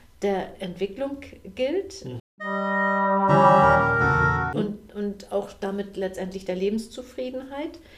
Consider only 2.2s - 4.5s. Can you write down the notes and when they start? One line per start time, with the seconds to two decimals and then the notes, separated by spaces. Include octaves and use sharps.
2.40 G3 D#5
3.29 D3 E3 F3 C#4 G4 E5 A#5
3.62 D#1 A#4
4.00 A#1 E2 C#3 F#4 A4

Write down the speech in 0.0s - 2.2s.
der Entwicklung gilt mhm.